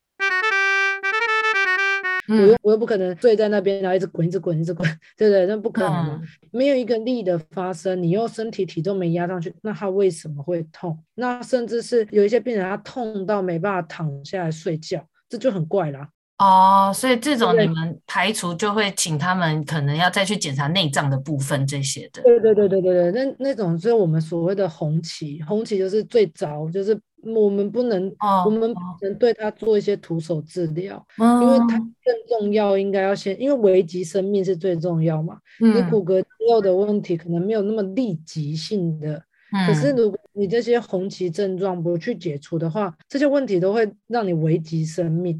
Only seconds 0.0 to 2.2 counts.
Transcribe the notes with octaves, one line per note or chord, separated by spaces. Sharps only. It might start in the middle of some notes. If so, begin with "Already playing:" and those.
G4
F#4
A4
G4
G4
A4
A#4
A4
A4
G4
F#4
G4
F#4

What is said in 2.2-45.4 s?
嗯、我又我又不可能睡在那边，然后一直滚，一直滚，一直滚， 对不对？那不可能，嗯、没有一个力的发生，你又身体体重没压上去，那他为什么会痛？那甚至是有一些病人他痛到没办法躺下来睡觉，这就很怪啦。哦，所以这种你们排除就会请他们可能要再去检查内脏的部分这些的。对对对对对对，那那种就是我们所谓的红旗，红旗就是最早就是我们不能，哦、我们不能对它做一些徒手治疗，哦、因为它更重要，应该要先，因为危及生命是最重要嘛。嗯、你骨骼肌肉的问题可能没有那么立即性的。可是，如果你这些红旗症状不去解除的话，这些问题都会让你危及生命。